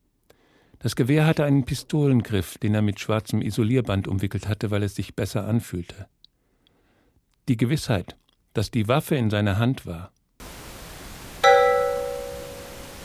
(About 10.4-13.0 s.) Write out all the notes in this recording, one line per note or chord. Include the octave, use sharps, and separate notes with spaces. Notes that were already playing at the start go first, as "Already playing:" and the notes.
B4 C#5 G5 E6 B6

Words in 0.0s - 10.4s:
Das Gewehr hatte einen Pistolengriff, den er mit schwarzem Isolierband umwickelt hatte, weil es sich besser anfühlte. Die Gewissheit, dass die Waffe in seiner Hand war,